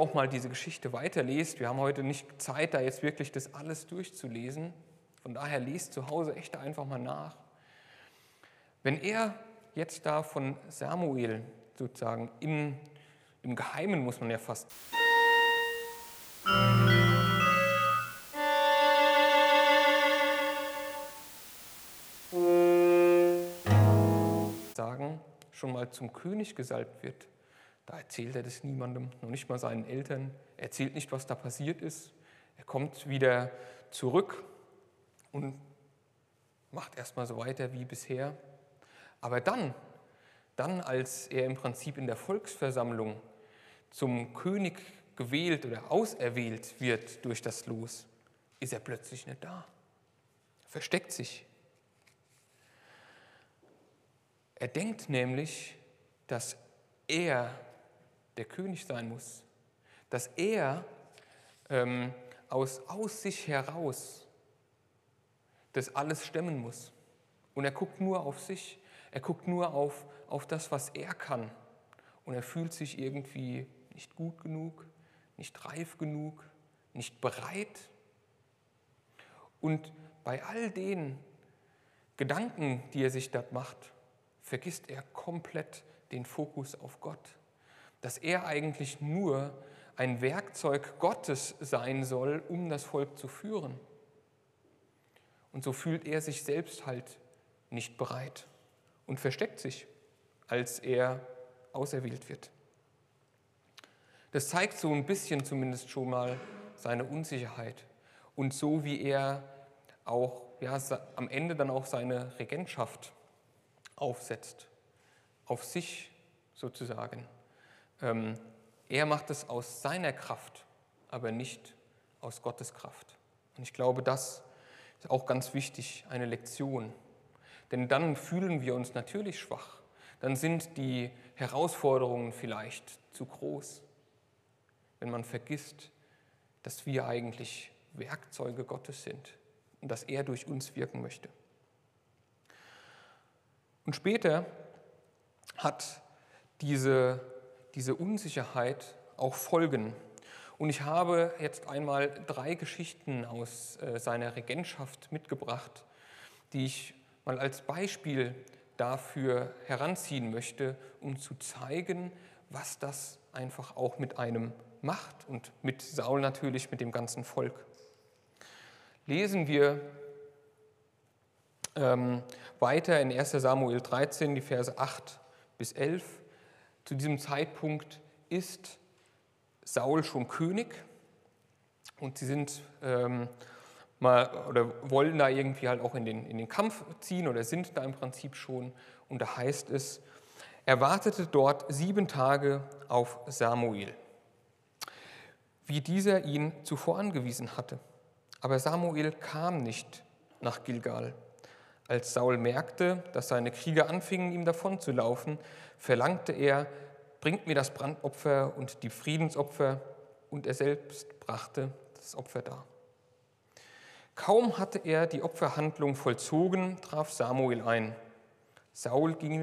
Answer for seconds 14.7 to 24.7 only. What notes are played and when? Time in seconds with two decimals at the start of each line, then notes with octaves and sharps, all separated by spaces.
14.93 A#4 A#5
16.46 A#1 F3 G3 E6 F6 F7
16.87 F#6 B6
17.40 C#5 D#6 E7
18.36 D4 C#5
22.34 F3
23.66 G#2 E3 A#3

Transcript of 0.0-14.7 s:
auch mal diese Geschichte weiterlest, wir haben heute nicht Zeit, da jetzt wirklich das alles durchzulesen, von daher lest zu Hause echt einfach mal nach. Wenn er jetzt da von Samuel sozusagen im, im Geheimen, muss man ja fast